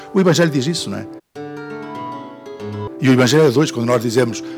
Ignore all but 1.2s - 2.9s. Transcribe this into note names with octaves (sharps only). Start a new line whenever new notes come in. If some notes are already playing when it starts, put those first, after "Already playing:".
D3
A#4
A3
E4
B2
C#4
G#4
G#2
E4